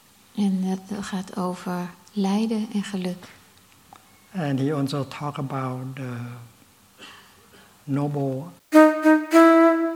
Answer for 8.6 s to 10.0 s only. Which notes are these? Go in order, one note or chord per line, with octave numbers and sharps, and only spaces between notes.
D#4
D#4
E4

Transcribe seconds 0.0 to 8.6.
En dat gaat over lijden en geluk. And he also talk about the noble